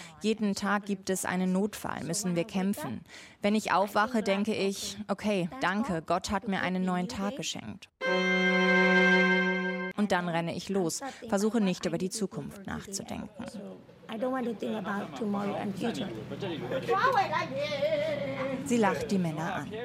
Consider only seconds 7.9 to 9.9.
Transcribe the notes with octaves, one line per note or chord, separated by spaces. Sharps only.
F#3 C5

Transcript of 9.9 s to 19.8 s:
Und dann renne ich los, versuche nicht über die Zukunft Zukunft nachzudenken. Sie lacht die Männer an.